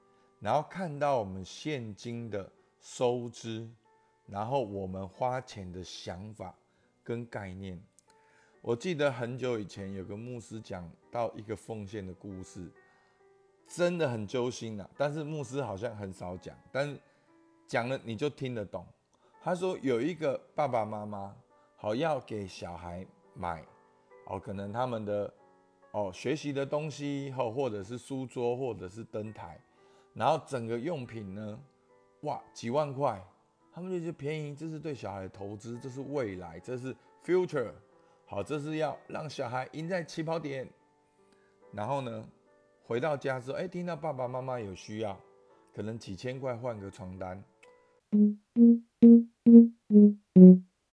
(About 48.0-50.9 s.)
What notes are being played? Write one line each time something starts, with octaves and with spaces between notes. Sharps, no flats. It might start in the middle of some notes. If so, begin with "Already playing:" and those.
G#3
A#3
A#3
A#3
G#3
F#3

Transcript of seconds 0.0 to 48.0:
然后看到我们现金的收支，然后我们花钱的想法跟概念。我记得很久以前有个牧师讲到一个奉献的故事，真的很揪心呐。但是牧师好像很少讲，但讲了你就听得懂。他说有一个爸爸妈妈好要给小孩买哦，可能他们的哦学习的东西，或或者是书桌，或者是灯台。然后整个用品呢，哇，几万块，他们就觉得便宜，这是对小孩的投资，这是未来，这是 future，好，这是要让小孩赢在起跑点。然后呢，回到家之后，哎，听到爸爸妈妈有需要，可能几千块换个床单，